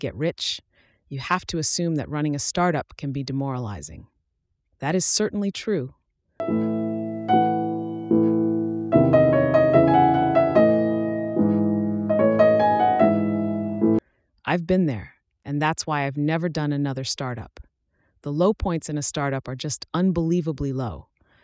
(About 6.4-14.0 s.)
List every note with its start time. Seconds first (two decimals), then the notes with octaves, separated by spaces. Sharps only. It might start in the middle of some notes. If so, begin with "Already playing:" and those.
Already playing: E5
6.48 A2 E3
7.28 A2 E3 F#5
8.11 A2 E3
8.92 E2 C3 D#3 E5
9.13 D#5
9.33 C#5
9.54 D#5
9.73 E2 C#3 E3 E5
9.87 G#5
9.94 F#5
10.14 F#5
10.35 E5
10.55 A2 E3 D#5
11.36 G#2 E3
12.09 D#5
12.19 A2 E3 C#5
12.39 D#5
12.60 G#5
12.80 F#5
12.99 G#2 E3 E5
13.81 A2 E3